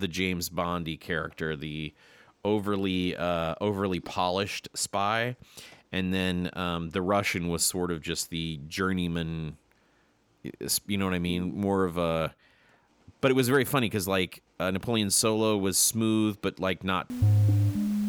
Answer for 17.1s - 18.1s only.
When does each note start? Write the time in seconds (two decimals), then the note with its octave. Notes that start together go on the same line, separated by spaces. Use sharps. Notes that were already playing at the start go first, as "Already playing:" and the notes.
Already playing: B3
17.22 G#2
17.49 D4
17.75 G#3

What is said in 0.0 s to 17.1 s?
the James Bondy character, the overly uh, overly polished spy, and then um, the Russian was sort of just the journeyman. You know what I mean? More of a but it was very funny because like uh, Napoleon Solo was smooth but like not